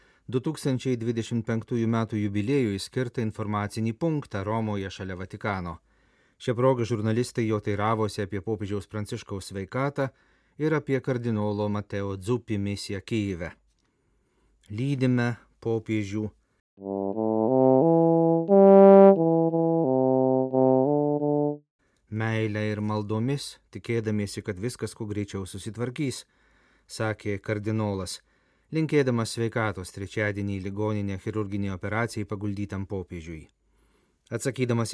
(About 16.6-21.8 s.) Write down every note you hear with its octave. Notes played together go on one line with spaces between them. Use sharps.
G2
A2
C3
E3
G3
E3
E3
C3
C3
D3
D3